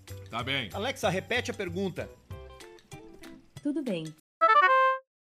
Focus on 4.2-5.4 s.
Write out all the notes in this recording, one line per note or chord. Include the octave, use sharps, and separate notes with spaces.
E5
A4
D5
F#4
C5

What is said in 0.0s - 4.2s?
Tá bem. Alexa, repete a pergunta. Tudo bem,